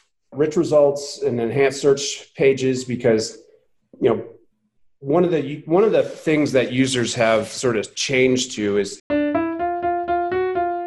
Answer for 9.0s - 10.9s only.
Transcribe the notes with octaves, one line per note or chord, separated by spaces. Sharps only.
D4
E4
F4
F4
F4
F#4
F4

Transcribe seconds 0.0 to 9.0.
rich results and enhanced search pages because you know one of the one of the things that users have sort of changed to is